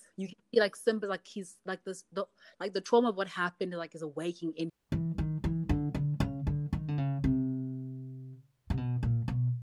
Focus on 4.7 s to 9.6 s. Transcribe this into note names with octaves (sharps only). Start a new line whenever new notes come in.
E3
D#3
E3
D3
D3
C#3
D3
D#3
D3
C#3
C3
C3
B2
A#2
B2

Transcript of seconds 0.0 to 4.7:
you can see like Simba, like he's like this, the like the trauma of what happened, like is awaking in